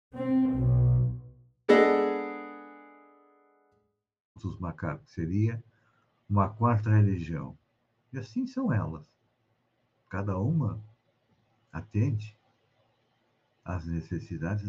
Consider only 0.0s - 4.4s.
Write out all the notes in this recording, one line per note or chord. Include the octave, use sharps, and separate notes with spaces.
C4
B1
G#3 B3 D4 G#4 A4 D#5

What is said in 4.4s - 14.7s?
dos Macacos. Seria uma quarta religião. E assim são elas. Cada uma atende às necessidades